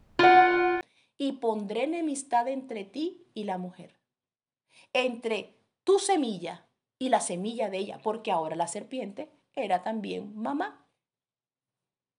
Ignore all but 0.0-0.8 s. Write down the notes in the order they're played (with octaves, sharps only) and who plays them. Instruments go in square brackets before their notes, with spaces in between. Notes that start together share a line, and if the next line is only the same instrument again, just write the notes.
[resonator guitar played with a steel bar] F4 F#5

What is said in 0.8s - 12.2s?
Y pondré enemistad entre ti y la mujer, entre tu semilla y la semilla de ella, porque ahora la serpiente era también mamá.